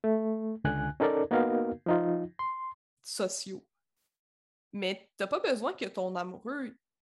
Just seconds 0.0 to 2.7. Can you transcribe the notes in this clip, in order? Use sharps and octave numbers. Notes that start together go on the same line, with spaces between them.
A3
C#2 D3 G#5 F#6
C#4 D#4 A4 A#4 D5
A#3 B3 D#4 F#4 A#4 F5
F3 D#4 F4
C6